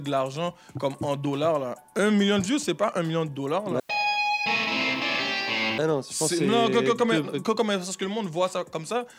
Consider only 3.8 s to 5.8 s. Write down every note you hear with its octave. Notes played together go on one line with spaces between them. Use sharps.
G#5
A3 A#4
C4 E4
C#4 D5
G4
A2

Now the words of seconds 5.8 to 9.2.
Ouais, non, je pense que C'est- non, que- que- comme- parce que le monde voit ça comme ça?